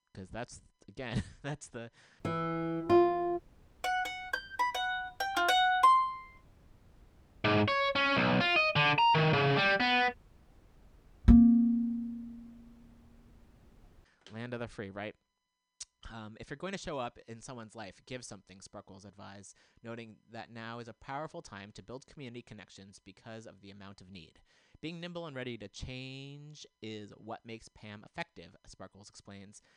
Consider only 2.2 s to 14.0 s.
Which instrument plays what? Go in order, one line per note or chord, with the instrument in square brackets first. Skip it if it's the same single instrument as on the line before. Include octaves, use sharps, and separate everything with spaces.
[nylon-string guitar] E3
F4
[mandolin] F#5
F#5
G6
B5
F#5
G5
F4
F#5
C6
[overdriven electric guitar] G#2
C#5
C#4
B1
F4
D#5
D3
A#5
D#3
C#3
G3
B3
[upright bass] A#3 C4